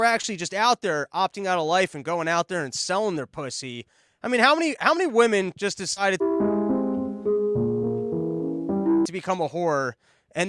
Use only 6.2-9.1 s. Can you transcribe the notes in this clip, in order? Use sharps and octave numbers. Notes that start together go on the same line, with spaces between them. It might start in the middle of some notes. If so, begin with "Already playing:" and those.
Already playing: E4 G4
G#3
C4
G#3
G#3 G#4
A#2
A#3
E3
C#4
G3
E4